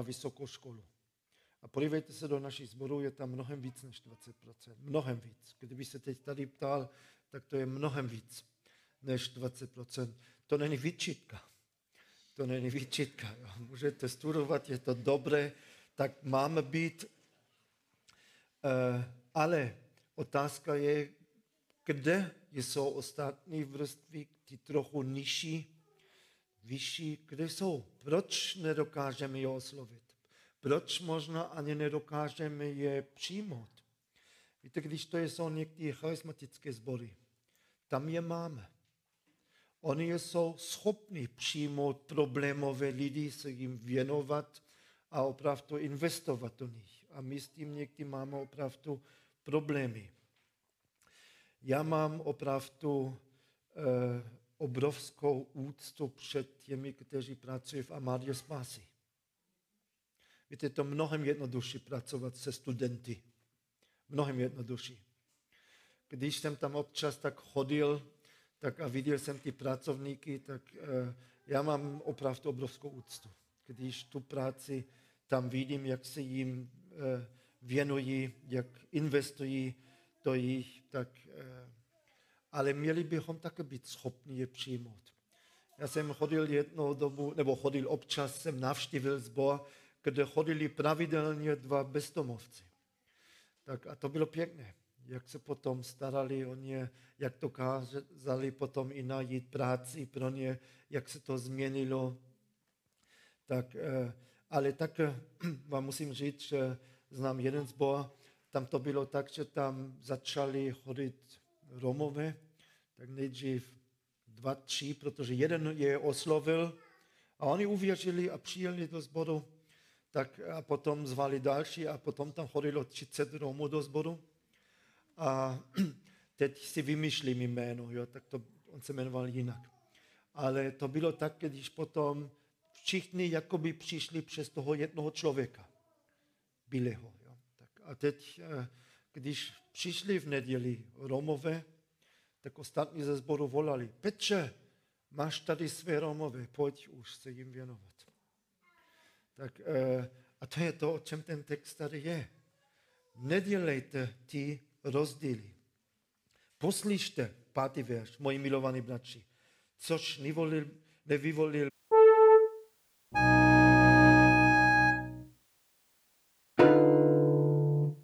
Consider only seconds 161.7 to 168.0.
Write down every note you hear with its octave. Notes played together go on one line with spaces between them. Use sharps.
A4
B1 D#4 G#5
D3 D#4 F4 B4